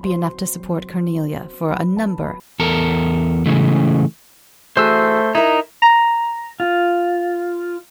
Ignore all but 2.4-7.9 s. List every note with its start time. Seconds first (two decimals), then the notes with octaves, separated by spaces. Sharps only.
2.60 E2 A4 A#4
3.46 C#3 E3 G#3 A3
4.77 E3 A3 F#4 G#4 C5 E6
5.35 D#4 E4 A#4
5.82 A#5
6.60 F4